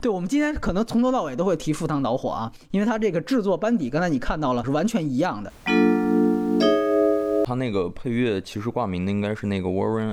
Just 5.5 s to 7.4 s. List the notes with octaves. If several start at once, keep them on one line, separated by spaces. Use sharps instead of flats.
F#3 A#3 D4 F4 A4
D#4 G#4 C#5 E5